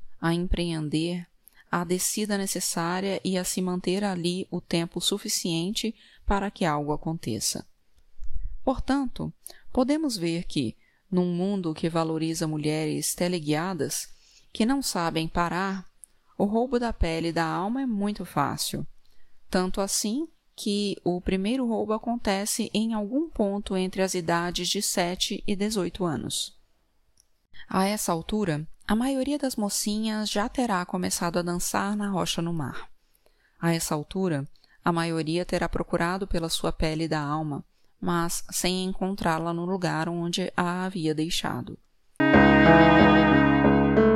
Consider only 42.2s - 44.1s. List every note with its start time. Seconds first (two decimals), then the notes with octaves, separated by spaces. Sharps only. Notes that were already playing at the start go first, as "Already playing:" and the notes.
Already playing: C#3 D#4
42.33 C#2
42.66 E3
42.99 C#2
43.31 C#3
43.64 C#2
43.97 A3